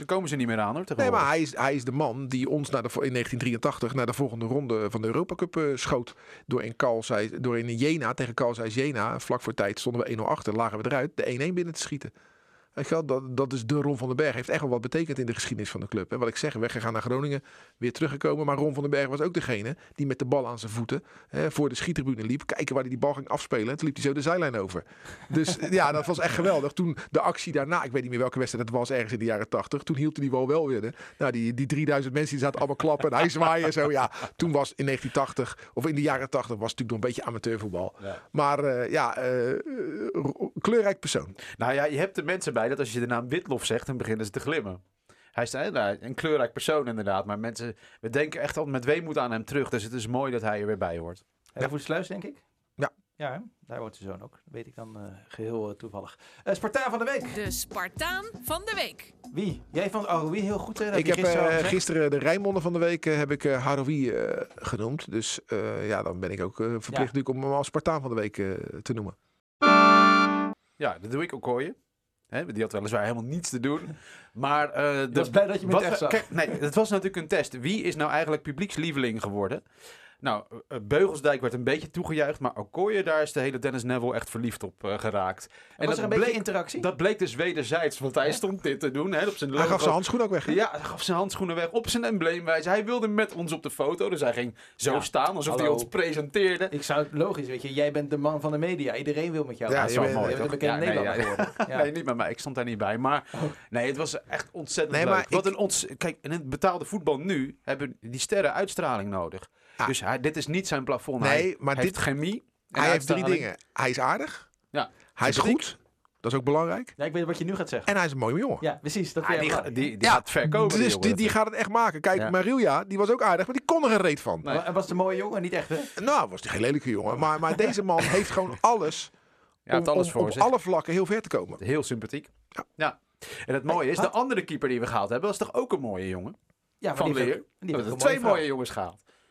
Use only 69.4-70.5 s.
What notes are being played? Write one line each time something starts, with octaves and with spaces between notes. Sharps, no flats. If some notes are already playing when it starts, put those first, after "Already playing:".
G3 A3 D4 D6 F6